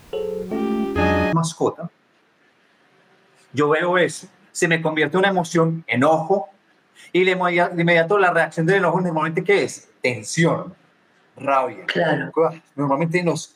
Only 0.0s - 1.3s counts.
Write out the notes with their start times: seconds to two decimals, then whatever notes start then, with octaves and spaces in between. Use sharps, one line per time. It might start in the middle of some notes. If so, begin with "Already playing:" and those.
0.13 F#3 G#4 A4 C5
0.51 G#3 A3 C#4 F4 G4
0.96 F2 F#3 D4 G#4 D#5 G#5